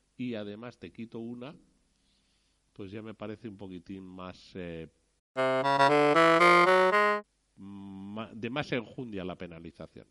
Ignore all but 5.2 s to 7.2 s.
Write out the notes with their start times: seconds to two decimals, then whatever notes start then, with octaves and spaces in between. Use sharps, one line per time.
5.37 C3
5.63 C#3
5.78 C#3
5.89 D3
6.15 E3
6.40 F3
6.66 F#3
6.92 G#3